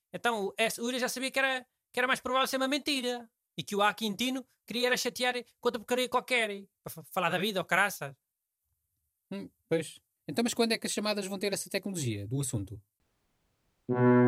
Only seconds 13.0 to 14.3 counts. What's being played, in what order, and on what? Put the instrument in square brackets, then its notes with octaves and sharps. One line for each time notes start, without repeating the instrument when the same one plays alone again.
[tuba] B2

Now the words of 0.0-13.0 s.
então o S. Uria já sabia que era, que era mais provável ser uma mentira. E que o A. Quintino queria era chatear com outra porcaria qualquer. Para falar da vida ou caraças. Hum, pois. Então, mas quando é que as chamadas vão ter essa tecnologia do assunto?